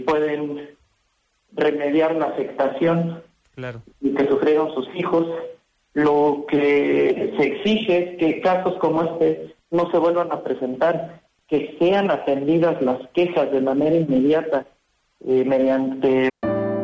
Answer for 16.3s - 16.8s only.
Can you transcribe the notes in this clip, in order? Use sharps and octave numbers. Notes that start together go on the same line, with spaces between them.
A2 G3 D4 D5